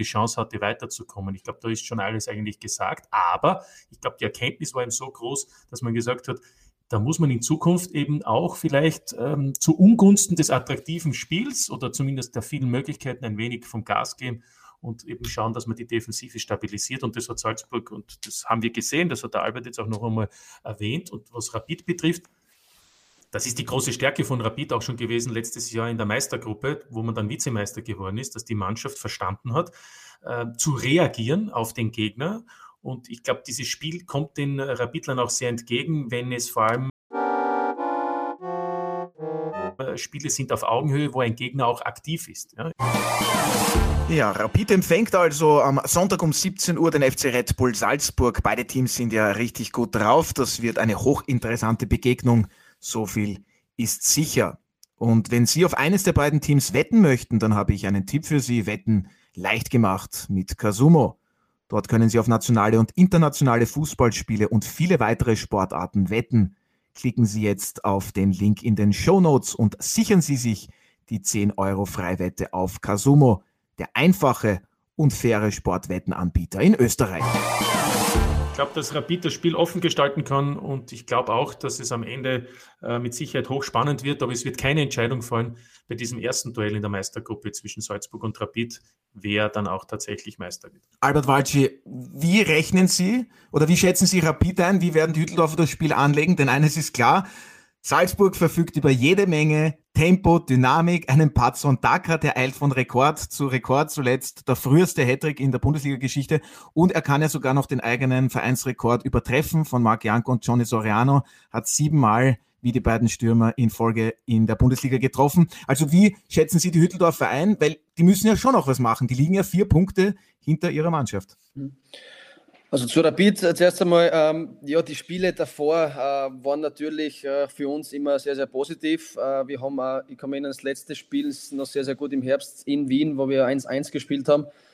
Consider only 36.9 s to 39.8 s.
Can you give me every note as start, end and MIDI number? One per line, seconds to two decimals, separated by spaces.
37.13 37.70 59
37.13 37.70 61
37.13 37.70 62
37.13 37.70 67
37.13 37.70 70
37.77 38.31 61
37.77 38.31 62
37.77 38.31 65
37.77 38.31 71
38.41 39.02 53
38.41 39.02 66
39.17 39.49 51
39.17 39.49 52
39.53 39.67 42
39.53 39.67 55
39.53 39.67 75
39.53 39.67 81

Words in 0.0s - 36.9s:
Chance hatte, weiterzukommen. Ich glaube, da ist schon alles eigentlich gesagt. Aber ich glaube, die Erkenntnis war eben so groß, dass man gesagt hat, da muss man in Zukunft eben auch vielleicht ähm, zu Ungunsten des attraktiven Spiels oder zumindest der vielen Möglichkeiten ein wenig vom Gas gehen und eben schauen, dass man die Defensive stabilisiert. Und das hat Salzburg, und das haben wir gesehen, das hat der Albert jetzt auch noch einmal erwähnt. Und was Rapid betrifft, das ist die große Stärke von Rapid auch schon gewesen letztes Jahr in der Meistergruppe, wo man dann Vizemeister geworden ist, dass die Mannschaft verstanden hat, äh, zu reagieren auf den Gegner und ich glaube, dieses Spiel kommt den Rapidlern auch sehr entgegen, wenn es vor allem